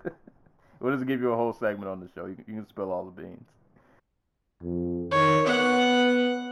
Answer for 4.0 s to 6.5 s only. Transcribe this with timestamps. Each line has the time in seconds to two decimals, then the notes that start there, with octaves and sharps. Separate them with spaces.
4.62 F2
5.12 D#3 C#5
5.47 B3 F#5